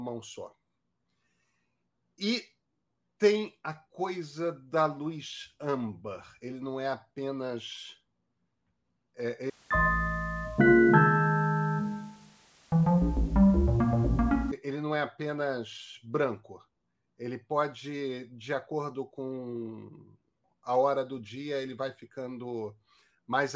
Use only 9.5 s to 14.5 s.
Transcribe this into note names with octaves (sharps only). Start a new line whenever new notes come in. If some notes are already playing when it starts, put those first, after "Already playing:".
A1 D#5 C6 D#6 A6
C#3 G#3 A#3 F4 F#6 B6
D#3 G#3 A5 E6 G6 G#6
E3
F3
A#1
A1
G3
C#2
A#2
A#3
A#2
A1
A#3
C#4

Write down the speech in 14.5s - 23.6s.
é ele não é apenas branco ele pode, de acordo com a hora do dia, ele vai ficando mais